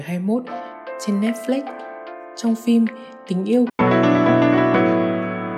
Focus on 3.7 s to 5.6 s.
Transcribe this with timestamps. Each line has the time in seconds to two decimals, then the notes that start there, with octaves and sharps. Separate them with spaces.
3.79 B2 F#3 B3 A4
3.87 F#4
3.91 E4
4.03 D4
4.15 E4
4.26 B2 F#3 B3 E4
4.42 D4
4.52 F#4
4.58 E4
4.73 A2 F#3 B3 E4